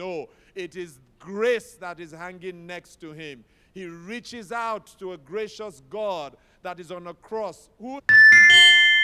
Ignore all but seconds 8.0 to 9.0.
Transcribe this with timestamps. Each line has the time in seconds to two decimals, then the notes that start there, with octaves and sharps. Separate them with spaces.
8.09 A6
8.32 C7
8.50 G7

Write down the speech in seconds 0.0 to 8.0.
No, it is grace that is hanging next to him. He reaches out to a gracious God that is on a cross, who